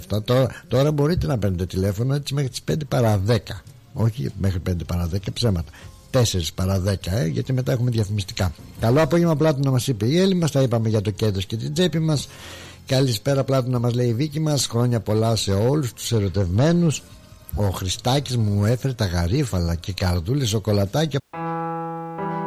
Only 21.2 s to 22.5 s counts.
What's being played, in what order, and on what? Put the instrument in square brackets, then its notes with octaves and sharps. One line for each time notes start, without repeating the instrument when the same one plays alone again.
[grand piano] E3
E3 G3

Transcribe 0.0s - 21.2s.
αυτά. Τώρα, τώρα μπορείτε να παίρνετε τηλέφωνο έτσι μέχρι τις 5 παρά 10. Όχι μέχρι 5 παρά 10 ψέματα. 4 παρά 10 ε, γιατί μετά έχουμε διαφημιστικά. Καλό απόγευμα πλάτου να μας είπε η Έλλη μας, τα είπαμε για το κέντρο και την τσέπη μας. Καλησπέρα πλάτου να μας λέει η Βίκη μας Χρόνια πολλά σε όλους τους ερωτευμένους Ο Χριστάκης μου έφερε τα γαρίφαλα Και καρδούλες σοκολατάκια